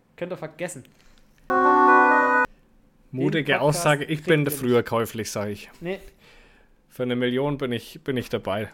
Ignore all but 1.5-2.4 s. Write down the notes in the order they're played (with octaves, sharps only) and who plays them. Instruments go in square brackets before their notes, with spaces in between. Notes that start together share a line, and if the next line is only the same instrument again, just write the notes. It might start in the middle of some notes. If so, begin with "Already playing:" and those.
Already playing: [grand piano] C4 [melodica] F#4
[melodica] D4
B4
D#5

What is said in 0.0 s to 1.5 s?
Könnt ihr vergessen.